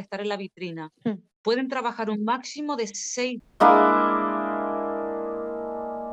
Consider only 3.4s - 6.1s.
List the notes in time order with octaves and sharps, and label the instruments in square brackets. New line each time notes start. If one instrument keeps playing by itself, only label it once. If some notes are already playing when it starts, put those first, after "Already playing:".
[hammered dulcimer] G#3 A#3 D4 E4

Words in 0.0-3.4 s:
estar en la vitrina. Hmm. Pueden trabajar un máximo de seis